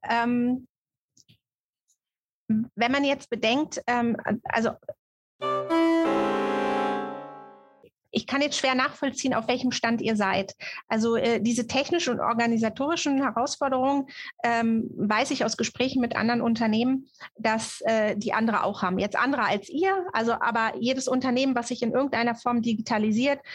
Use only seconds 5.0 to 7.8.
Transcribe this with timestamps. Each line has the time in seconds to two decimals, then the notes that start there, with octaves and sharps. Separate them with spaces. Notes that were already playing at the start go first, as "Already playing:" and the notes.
5.41 C3 D5
5.70 E4
6.05 D3 G#3 C4 C#4 G4 A4